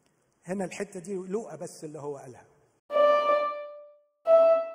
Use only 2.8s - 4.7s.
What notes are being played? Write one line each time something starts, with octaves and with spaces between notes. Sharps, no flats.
D5
E5